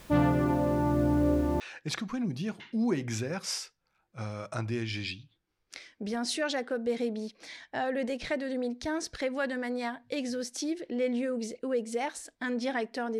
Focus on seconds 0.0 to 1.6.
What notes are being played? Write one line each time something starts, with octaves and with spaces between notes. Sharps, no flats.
D2 C3 F3 D4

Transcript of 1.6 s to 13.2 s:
Est-ce que vous pouvez nous dire où exerce euh, un DSGJ Bien sûr, Jacob Bérébi. le décret de 2015 prévoit de manière exhaustive les lieux où exerce un directeur des